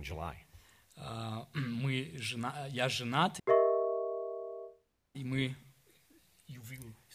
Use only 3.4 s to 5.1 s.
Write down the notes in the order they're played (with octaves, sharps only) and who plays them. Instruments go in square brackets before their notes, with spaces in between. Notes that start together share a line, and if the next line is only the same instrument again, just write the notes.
[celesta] G4 A#4 D#5 E5 C#6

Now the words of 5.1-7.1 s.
и мы ювил